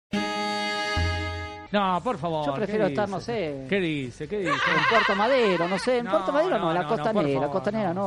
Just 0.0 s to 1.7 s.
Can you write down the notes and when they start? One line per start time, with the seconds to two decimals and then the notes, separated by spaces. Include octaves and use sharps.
0.13 G#3 D#4 G#4
0.97 F2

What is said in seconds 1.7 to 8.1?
No, por favor. Yo ¿qué prefiero estar, no sé. ¿Qué dice? ¿Qué dice? En Puerto Madero, no sé, en No, Puerto Madero no, la costanera, favor, costanera no.